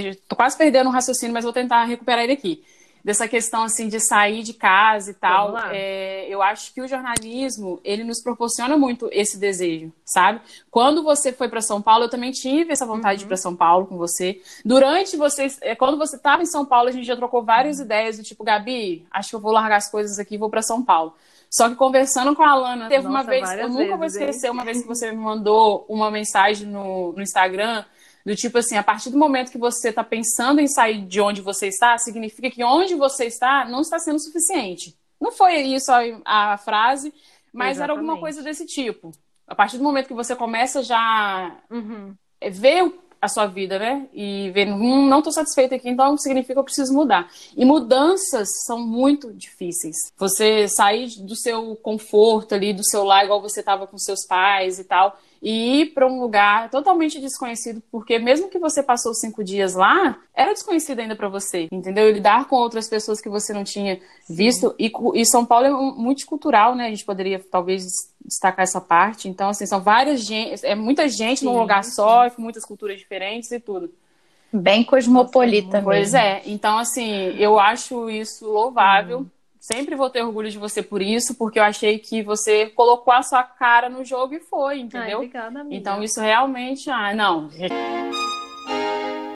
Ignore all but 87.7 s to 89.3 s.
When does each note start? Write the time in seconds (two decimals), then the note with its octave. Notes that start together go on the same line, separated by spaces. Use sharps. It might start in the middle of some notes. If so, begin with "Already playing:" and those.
Already playing: A#3 C#4 F4
88.13 D#6
88.67 C4 D#4 G#4 F6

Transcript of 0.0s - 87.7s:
Tô quase perdendo o raciocínio, mas vou tentar recuperar ele aqui. Dessa questão assim de sair de casa e tal. É, eu acho que o jornalismo ele nos proporciona muito esse desejo, sabe? Quando você foi para São Paulo, eu também tive essa vontade uhum. de ir para São Paulo com você. Durante vocês, é, quando você estava em São Paulo, a gente já trocou várias uhum. ideias do tipo, Gabi, acho que eu vou largar as coisas aqui e vou para São Paulo. Só que conversando com a Alana, teve Nossa, uma vez, eu nunca vou esquecer, hein? uma vez que você me mandou uma mensagem no, no Instagram, do tipo assim, a partir do momento que você está pensando em sair de onde você está, significa que onde você está não está sendo suficiente. Não foi isso a, a frase, mas Exatamente. era alguma coisa desse tipo. A partir do momento que você começa já uhum. ver a sua vida, né? E ver, hum, não estou satisfeita aqui, então significa que eu preciso mudar. E mudanças são muito difíceis. Você sair do seu conforto ali, do seu lar, igual você estava com seus pais e tal, e ir para um lugar totalmente desconhecido, porque mesmo que você passou cinco dias lá, era desconhecido ainda para você, entendeu? E lidar com outras pessoas que você não tinha visto. E, e, São Paulo é multicultural, né? A gente poderia talvez destacar essa parte. Então, assim, são várias gente, é muita gente sim, num lugar sim. só, com muitas culturas diferentes e tudo. Bem cosmopolita Pois mesmo. é. Então, assim, eu acho isso louvável. Hum sempre vou ter orgulho de você por isso, porque eu achei que você colocou a sua cara no jogo e foi, entendeu? Ai, obrigada, amiga. Então isso realmente, ah, não,